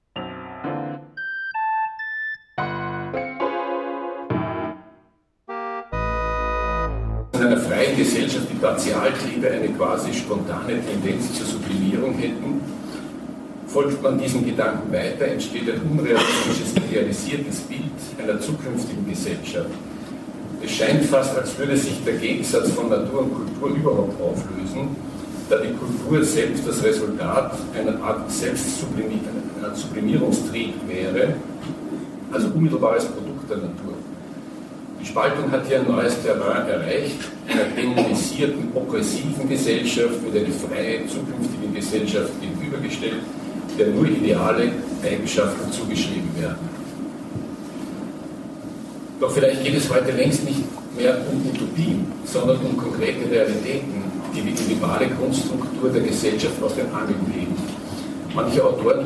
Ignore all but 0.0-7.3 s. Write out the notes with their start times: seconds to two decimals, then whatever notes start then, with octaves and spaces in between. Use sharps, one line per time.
0.16 B1 F#2 C4 F7
0.64 D3 E3 A#3 C4 F4
1.17 G6
1.54 A5
1.99 A6
2.58 G1 F#5 B5 C6
3.14 C4 F5 C#7
3.40 C#4 F4 G#4 B4 C5
4.30 F#2 A2 D#3
5.49 A#3 G4
5.93 A1 B4 D#5 D#6